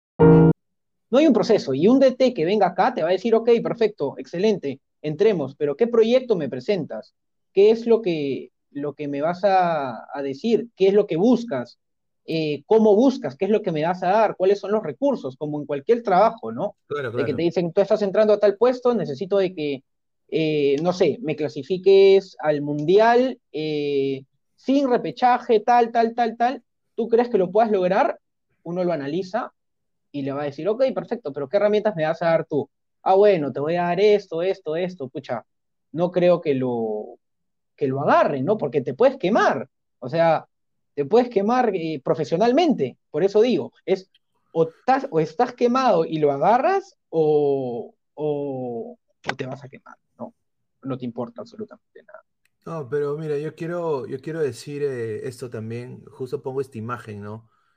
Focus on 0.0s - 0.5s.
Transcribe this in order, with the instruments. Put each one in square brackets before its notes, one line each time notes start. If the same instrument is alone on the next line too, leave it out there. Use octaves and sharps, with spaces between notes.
[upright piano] E2 C#3 E3 A#4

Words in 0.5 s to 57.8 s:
no hay un proceso y un DT que venga acá te va a decir, ok, perfecto, excelente, entremos, pero ¿qué proyecto me presentas? ¿Qué es lo que, lo que me vas a, a, decir, qué es lo que buscas, eh, cómo buscas, qué es lo que me vas a dar, cuáles son los recursos, como en cualquier trabajo, ¿no? Claro, De claro. que te dicen, tú estás entrando a tal puesto, necesito de que, eh, no sé, me clasifiques al mundial eh, sin repechaje, tal, tal, tal, tal. ¿Tú crees que lo puedas lograr? Uno lo analiza y le va a decir, ok, perfecto, pero ¿qué herramientas me vas a dar tú? Ah, bueno, te voy a dar esto, esto, esto, pucha, no creo que lo, que lo agarren, ¿no? Porque te puedes quemar, o sea, te puedes quemar eh, profesionalmente, por eso digo, es o estás, o estás quemado y lo agarras o, o, te vas a quemar, ¿no? No te importa absolutamente nada. No, pero mira, yo quiero, yo quiero decir eh, esto también, justo pongo esta imagen, ¿no?